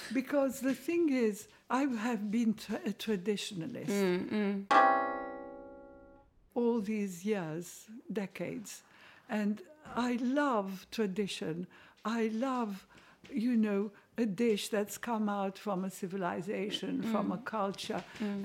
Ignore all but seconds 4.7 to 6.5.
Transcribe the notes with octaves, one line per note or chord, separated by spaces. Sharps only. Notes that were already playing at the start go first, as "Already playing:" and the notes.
E3 G3 C4 C#4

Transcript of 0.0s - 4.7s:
because the thing is, I have been tra- a traditionalist